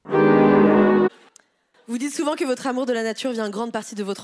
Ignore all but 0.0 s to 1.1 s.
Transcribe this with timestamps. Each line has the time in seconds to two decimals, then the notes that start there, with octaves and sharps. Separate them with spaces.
0.11 D#3 G#3 B3 D4 G4
0.73 F#4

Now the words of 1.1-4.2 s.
Vous dites souvent que votre amour de la nature vient en grande partie de votre